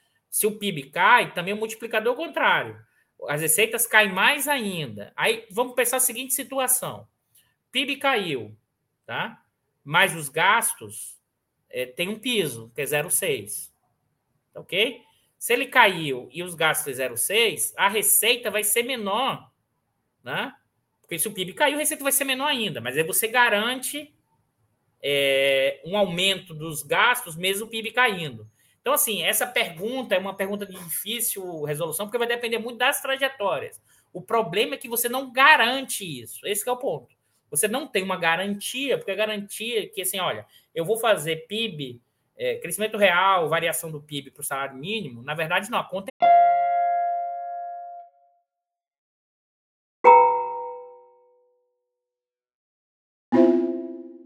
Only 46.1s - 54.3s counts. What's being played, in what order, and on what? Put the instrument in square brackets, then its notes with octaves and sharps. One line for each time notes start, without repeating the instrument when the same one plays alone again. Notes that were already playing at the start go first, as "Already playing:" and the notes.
[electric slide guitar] C#5 F5
[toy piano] F#4 B4 G5 A#5 B5 E6
[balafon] B3 C4 E4 F4 C5 E5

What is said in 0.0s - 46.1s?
Se o PIB cai, também o multiplicador é o contrário. As receitas caem mais ainda. Aí vamos pensar a seguinte situação: PIB caiu, tá? mas os gastos é, tem um piso, que é 0,6. Ok? Se ele caiu e os gastos é 0,6, a receita vai ser menor. Né? Porque se o PIB caiu, a receita vai ser menor ainda. Mas aí você garante é, um aumento dos gastos, mesmo o PIB caindo. Então, assim, essa pergunta é uma pergunta de difícil resolução, porque vai depender muito das trajetórias. O problema é que você não garante isso. Esse é o ponto. Você não tem uma garantia, porque a garantia é que, assim, olha, eu vou fazer PIB, é, crescimento real, variação do PIB para o salário mínimo, na verdade, não, a conta